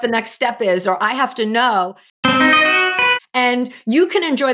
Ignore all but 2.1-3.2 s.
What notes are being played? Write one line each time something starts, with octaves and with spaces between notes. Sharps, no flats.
C4
D#4
D#5
F#4
B4